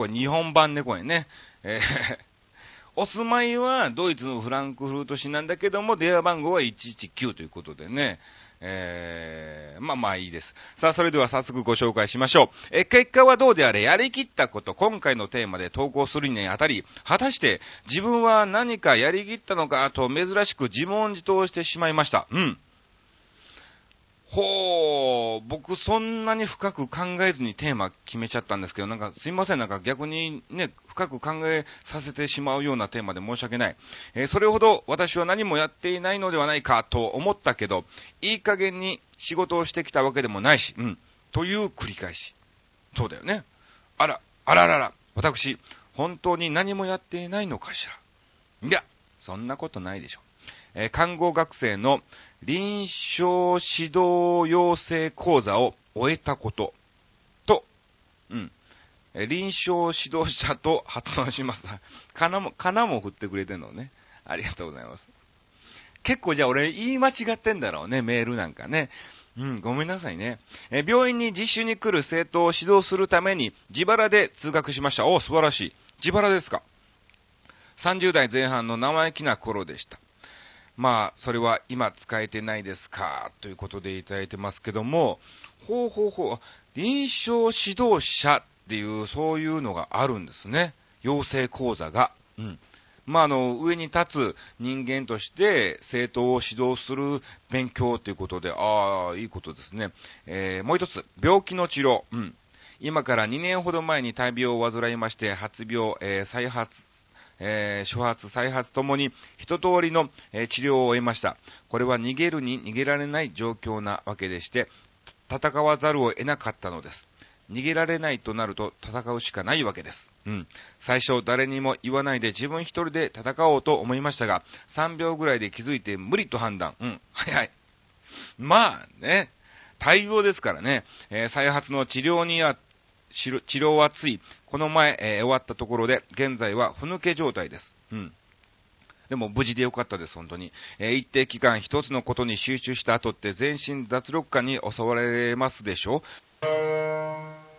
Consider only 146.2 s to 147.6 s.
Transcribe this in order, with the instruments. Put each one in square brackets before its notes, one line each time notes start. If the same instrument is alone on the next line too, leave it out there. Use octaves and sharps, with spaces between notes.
[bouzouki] D#3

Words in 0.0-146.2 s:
これ日本版ね、これね。えー お住まいはドイツのフランクフルト市なんだけども、電話番号は119ということでね。えー、まあまあいいです。さあ、それでは早速ご紹介しましょう。え、結果はどうであれ、やりきったこと、今回のテーマで投稿するにあたり、果たして自分は何かやりきったのかと珍しく自問自答してしまいました。うん。ほう、僕そんなに深く考えずにテーマ決めちゃったんですけど、なんかすいません、なんか逆にね、深く考えさせてしまうようなテーマで申し訳ない。えー、それほど私は何もやっていないのではないかと思ったけど、いい加減に仕事をしてきたわけでもないし、うん、という繰り返し。そうだよね。あら、あららら、私、本当に何もやっていないのかしら。いや、そんなことないでしょ。えー、看護学生の臨床指導養成講座を終えたこと、と、うん。え臨床指導者と発音します。かなも、かなも振ってくれてんのね。ありがとうございます。結構じゃあ俺言い間違ってんだろうね、メールなんかね。うん、ごめんなさいね。え病院に実習に来る生徒を指導するために自腹で通学しました。お素晴らしい。自腹ですか ?30 代前半の生意気な頃でした。まあ、それは今使えてないですかということでいただいてますけども、ほうほうほう、臨床指導者っていう、そういうのがあるんですね。養成講座が。うん。まあ、あの、上に立つ人間として生徒を指導する勉強ということで、ああ、いいことですね。えー、もう一つ、病気の治療。うん。今から2年ほど前に大病を患いまして、発病、えー、再発 えー、初発、再発ともに一通りの、えー、治療を終えました。これは逃げるに逃げられない状況なわけでして、戦わざるを得なかったのです。逃げられないとなると戦うしかないわけです。うん。最初誰にも言わないで自分一人で戦おうと思いましたが、3秒ぐらいで気づいて無理と判断。うん。早い。まあね、対応ですからね、えー、再発の治療には治療はつい、この前、えー、終わったところで、現在はふぬけ状態です。うん。でも無事でよかったです、本当に。えー、一定期間一つのことに集中した後って全身脱力感に襲われますでしょ？